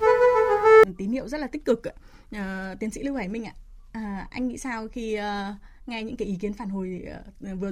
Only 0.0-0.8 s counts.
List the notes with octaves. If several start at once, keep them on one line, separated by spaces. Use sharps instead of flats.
A4
B4
B4
A4
G#4
A4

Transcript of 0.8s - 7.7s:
tín hiệu rất là tích cực. À, tiến sĩ Lưu Hải Minh ạ, à, anh nghĩ sao khi à, nghe những cái ý kiến phản hồi à, vừa